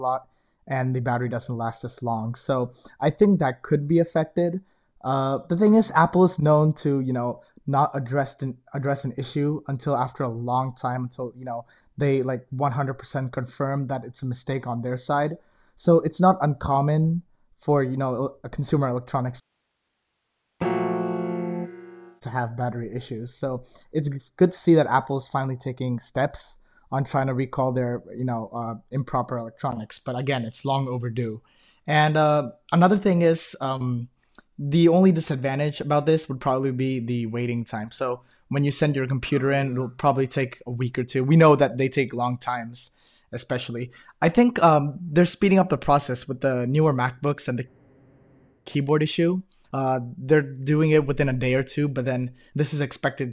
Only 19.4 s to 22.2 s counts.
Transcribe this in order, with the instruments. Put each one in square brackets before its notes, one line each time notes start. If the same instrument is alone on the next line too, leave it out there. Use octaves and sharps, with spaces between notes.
[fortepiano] A#2 F#3 [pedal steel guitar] F3 A3 F#4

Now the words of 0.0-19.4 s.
lot, and the battery doesn't last as long. So I think that could be affected. Uh, the thing is, Apple is known to you know not address an address an issue until after a long time, until you know they like 100% confirm that it's a mistake on their side. So it's not uncommon for you know a consumer electronics